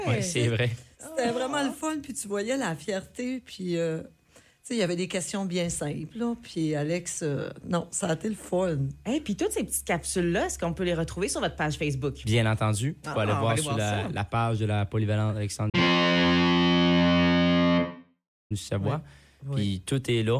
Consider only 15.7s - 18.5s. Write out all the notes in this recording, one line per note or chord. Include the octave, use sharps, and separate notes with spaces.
F3 C4